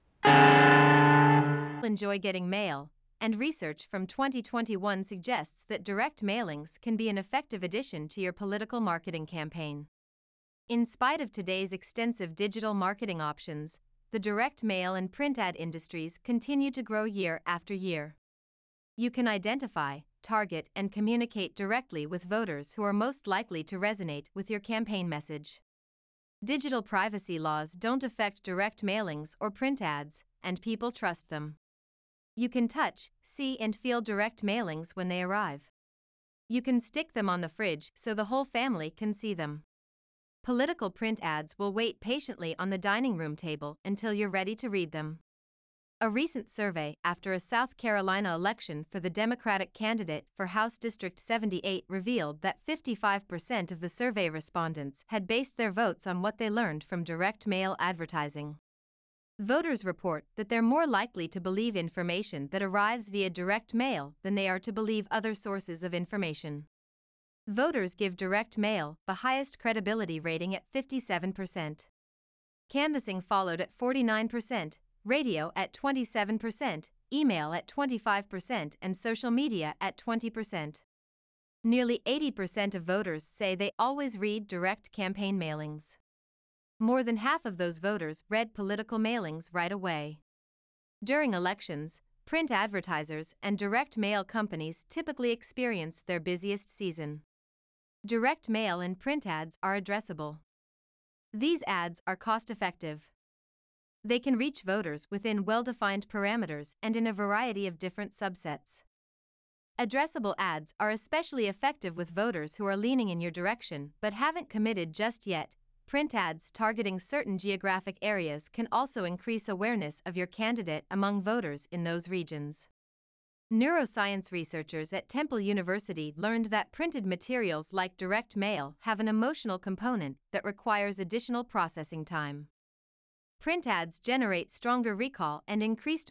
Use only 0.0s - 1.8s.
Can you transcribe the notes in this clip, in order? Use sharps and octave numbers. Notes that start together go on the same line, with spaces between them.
D3 G#4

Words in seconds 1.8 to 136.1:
enjoy getting mail, and research from 2021 suggests that direct mailings can be an effective addition to your political marketing campaign. In spite of today's extensive digital marketing options, the direct mail and print ad industries continue to grow year after year. You can identify, target, and communicate directly with voters who are most likely to resonate with your campaign message. Digital privacy laws don't affect direct mailings or print ads, and people trust them. You can touch, see, and feel direct mailings when they arrive. You can stick them on the fridge so the whole family can see them. Political print ads will wait patiently on the dining room table until you're ready to read them. A recent survey after a South Carolina election for the Democratic candidate for House District 78 revealed that 55% of the survey respondents had based their votes on what they learned from direct mail advertising. Voters report that they're more likely to believe information that arrives via direct mail than they are to believe other sources of information. Voters give direct mail the highest credibility rating at 57%. Canvassing followed at 49%, radio at 27%, email at 25%, and social media at 20%. Nearly 80% of voters say they always read direct campaign mailings. More than half of those voters read political mailings right away. During elections, print advertisers and direct mail companies typically experience their busiest season. Direct mail and print ads are addressable. These ads are cost effective. They can reach voters within well defined parameters and in a variety of different subsets. Addressable ads are especially effective with voters who are leaning in your direction but haven't committed just yet. Print ads targeting certain geographic areas can also increase awareness of your candidate among voters in those regions. Neuroscience researchers at Temple University learned that printed materials like direct mail have an emotional component that requires additional processing time. Print ads generate stronger recall and increased